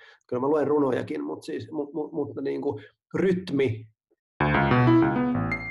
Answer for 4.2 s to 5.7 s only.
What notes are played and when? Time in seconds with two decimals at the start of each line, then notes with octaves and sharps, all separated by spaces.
4.40 D2
4.54 C#2
4.71 B2
4.87 E4
5.02 C#2
5.16 B3
5.34 A1
5.52 C7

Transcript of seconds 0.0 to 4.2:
Kyllä mä luen runojakin, mutta, siis, mu, mu, mutta niin kuin rytmi